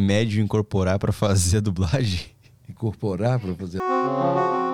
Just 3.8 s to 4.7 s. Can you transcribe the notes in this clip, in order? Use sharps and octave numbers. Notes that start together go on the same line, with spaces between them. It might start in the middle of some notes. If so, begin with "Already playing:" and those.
Already playing: F#4
C4
C#3
F3
F#4
C4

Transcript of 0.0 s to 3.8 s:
médio incorporar para fazer a dublagem? Incorporar para fazer